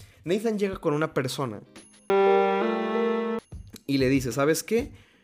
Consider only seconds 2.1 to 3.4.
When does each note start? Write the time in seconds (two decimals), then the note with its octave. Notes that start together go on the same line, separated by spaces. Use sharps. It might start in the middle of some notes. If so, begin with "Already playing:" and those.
Already playing: G3 G4
2.27 A#4
2.61 A3 F4
2.95 A#4